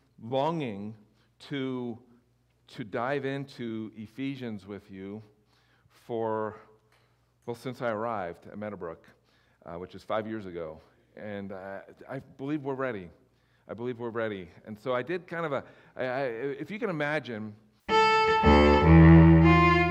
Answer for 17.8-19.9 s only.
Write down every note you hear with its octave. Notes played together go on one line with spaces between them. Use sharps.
A4
D2 A4
E2
F4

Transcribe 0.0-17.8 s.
longing to, to dive into Ephesians with you for, well, since I arrived at Meadowbrook, uh, which is five years ago. And uh, I believe we're ready. I believe we're ready. And so I did kind of a, I, I, if you can imagine,